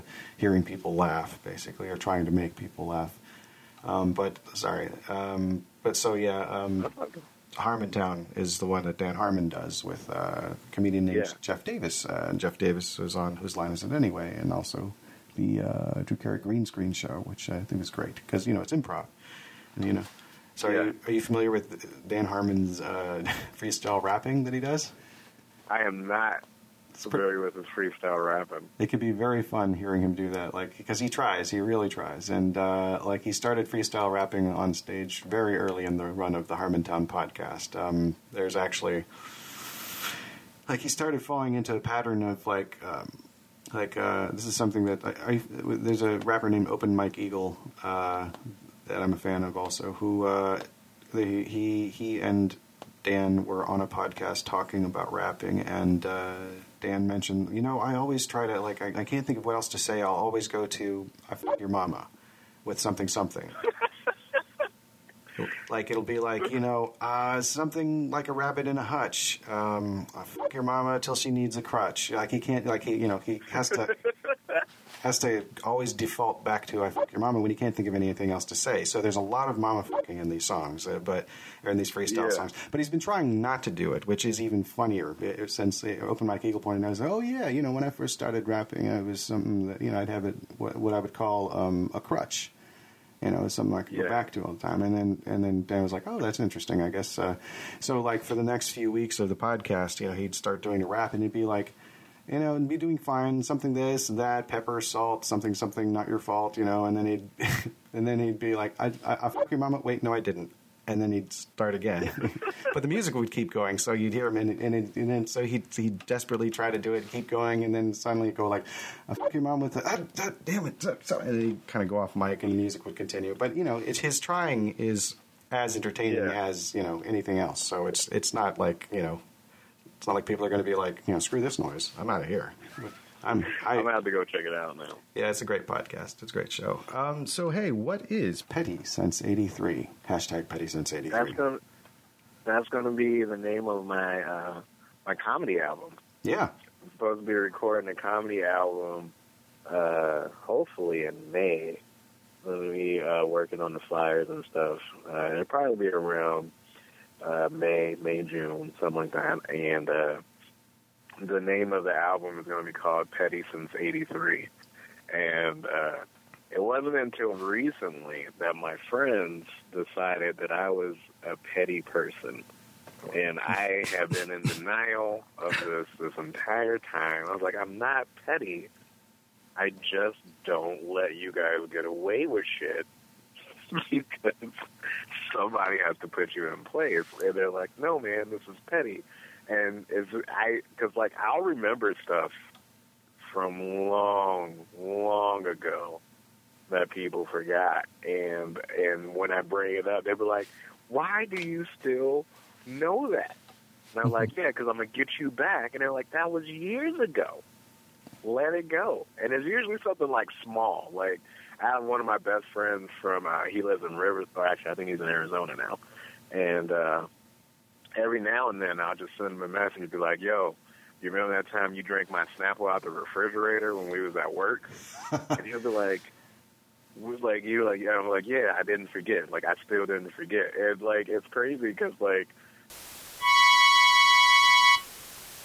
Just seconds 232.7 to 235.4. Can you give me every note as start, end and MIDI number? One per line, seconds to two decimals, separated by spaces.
233.22 234.75 83
233.22 234.75 85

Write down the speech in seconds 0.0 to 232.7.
to hearing people laugh, basically, or trying to make people laugh. Um, but sorry, um, but so yeah. Um, Harmontown is the one that Dan Harmon does with uh, a comedian named Yeah. Jeff Davis. Uh, and Jeff Davis was on Whose Line Is It Anyway? And also the uh, Drew Carey Green Screen Show, which I think is great because, you know, it's improv. And, you know, so are, you, are you familiar with Dan Harmon's uh, freestyle rapping that he does? I am not familiar with his freestyle rapping. It could be very fun hearing him do that, like because he tries, he really tries, and uh, like he started freestyle rapping on stage very early in the run of the Harmontown podcast. Um, there's actually like he started falling into a pattern of like um, like uh, this is something that I, I, there's a rapper named Open Mike Eagle uh, that I'm a fan of also who uh, they, he he and Dan were on a podcast talking about rapping, and uh, Dan mentioned, you know, I always try to like, I, I can't think of what else to say. I'll always go to "I fuck your mama" with something something. like it'll be like you know uh, something like a rabbit in a hutch. Um, I fuck your mama till she needs a crutch. Like he can't like he you know he has to has to always default back to "I fuck your mama" when he can't think of anything else to say. So there's a lot of mama fucking in these songs, uh, but or in these freestyle Yeah. songs. But he's been trying not to do it, which is even funnier. uh, Since uh, Open Mike Eagle pointed out, oh yeah, you know when I first started rapping, it was something that you know I'd have it what, what I would call um, a crutch. You know, it's something I could go back to all the time. And then and then Dan was like, "Oh, that's interesting. I guess." Uh, so, like for the next few weeks of the podcast, you know, he'd start doing a rap, and he'd be like, you know, and be doing fine. Something this, that, pepper, salt, something, something, not your fault. You know, and then he'd and then he'd be like, "I, I, I fuck your mama." Wait, no, I didn't. and then he'd start again. but the music would keep going, so you'd hear him, and, and, and then so he'd, he'd desperately try to do it, keep going, and then suddenly go like, "I fuck your mom with the ah, ah, damn it," so, so, and he'd kind of go off mic, and the music would continue. But you know, it's his trying is as entertaining Yeah. as you know anything else. So it's it's not like you know, it's not like people are going to be like, you know, screw this noise, I'm out of here. I'm, I, I'm gonna have to go check it out now. yeah, it's a great podcast. It's a great show. Um, so hey, what is Petty Since '83? Hashtag Petty Since '83. gonna that's gonna be the name of my uh, my comedy album. Yeah. I'm supposed to be recording a comedy album, uh, hopefully in May. I'm gonna be uh, working on the flyers and stuff. Uh, it'll probably be around uh, May, May, June, something like that. And uh, the name of the album is going to be called Petty Since '83. And uh, it wasn't until recently that my friends decided that I was a petty person. And I have been in denial of this this entire time. I was like, I'm not petty. I just don't let you guys get away with shit because somebody has to put you in place. And they're like, no, man, this is petty. And it's I because like I'll remember stuff from long, long ago that people forgot. And and when I bring it up, they were like, "Why do you still know that?" And I'm like, "Yeah, because I'm gonna get you back." And they're like, "That was years ago. Let it go." And it's usually something like small. Like I have one of my best friends from uh, he lives in Rivers. Or actually, I think he's in Arizona now. And uh, every now and then, I'll just send him a message and be like, "Yo." You remember that time you drank my Snapple out the refrigerator when we was at work? and he'll be like, was like you like yeah I'm like yeah I didn't forget like I still didn't forget and like it's crazy because like